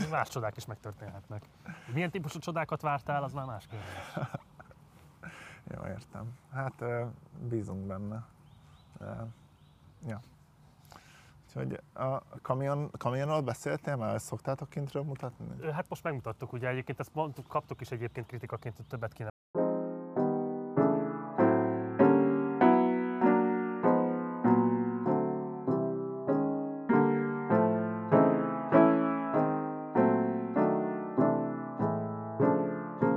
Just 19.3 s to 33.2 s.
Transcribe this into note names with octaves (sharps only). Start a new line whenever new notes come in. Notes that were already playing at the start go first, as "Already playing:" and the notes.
F3 G#3 C4 D#4
D#3 G3 B3
C#3 E3 A3 D4
A2 F#3 A3 C4 E4
D3 G3 A#3 C#4
F#3 B3 E4
F#3 A#3 D4
F3 G#3 B3 D#4
A#2 F#3 B3
D3 F#3 A3 C4
C3 E3 G3
D#3 G#3 C#4
D3 G3 A#3
A2 F3 A3
C#3 E3 A3 C4 D#4
E3 A3 C#4 E4
D#3 G#3 C4
A#2 F#3 A3 C4
D#3 F#3 A3 D4
C3 E3 A3 D4
A2 E3 G#3
C#3 F3 A3 D4
C#3 F3 A#3